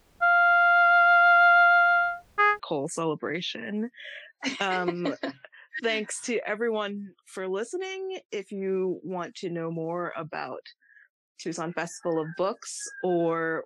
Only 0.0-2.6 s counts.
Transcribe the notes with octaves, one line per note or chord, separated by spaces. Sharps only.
F5
G#4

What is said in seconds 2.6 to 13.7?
Cole celebration. Um, thanks to everyone for listening. If you want to know more about Tucson Festival of Books or